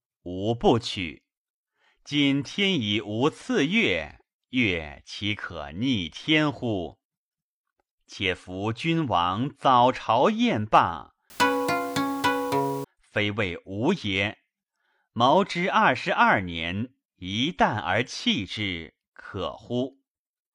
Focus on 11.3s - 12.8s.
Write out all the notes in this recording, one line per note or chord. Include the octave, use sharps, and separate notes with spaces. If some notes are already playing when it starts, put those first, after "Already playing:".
C#4 B4
F4
C#4
C#4 B4
C#3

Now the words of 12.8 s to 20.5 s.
非为吴也。谋之二十二年，一旦而弃之，可乎？